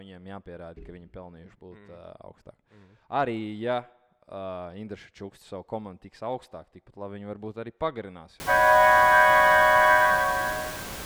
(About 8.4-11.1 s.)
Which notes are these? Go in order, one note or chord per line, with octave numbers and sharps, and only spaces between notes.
C#5 D#5 F#5 G5 B5 C#6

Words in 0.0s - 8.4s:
Viņiem jāpierāda, ka viņi pelnījuši būt mm. uh, augstāk. Mm. Arī, ja uh, Indriša Čukste savu komandu tiks augstāk, tikpat labi viņi varbūt arī pagarinās